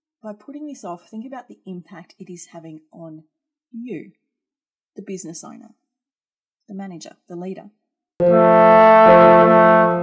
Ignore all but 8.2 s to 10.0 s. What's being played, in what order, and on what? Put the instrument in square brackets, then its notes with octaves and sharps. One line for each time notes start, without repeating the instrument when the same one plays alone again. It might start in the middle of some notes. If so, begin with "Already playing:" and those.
Already playing: [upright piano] F3
[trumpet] A3
[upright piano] F3
[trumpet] A3